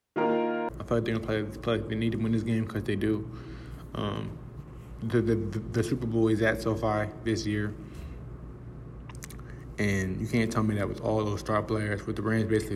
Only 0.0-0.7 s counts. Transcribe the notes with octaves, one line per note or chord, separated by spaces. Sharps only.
D#3 A#3 F4 A#4 F5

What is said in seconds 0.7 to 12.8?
I feel like they're going to play, play like they need to win this game because they do. Um, the, the the Super Bowl is at SoFi this year. And you can't tell me that with all those star players, with the Rams basically